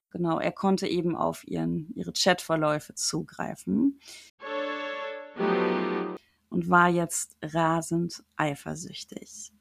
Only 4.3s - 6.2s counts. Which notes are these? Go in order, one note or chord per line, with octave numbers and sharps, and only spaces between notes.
D4 A4 C#5
F3 F#3 A3 B3 D#4 G4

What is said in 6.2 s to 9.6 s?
und war jetzt rasend eifersüchtig.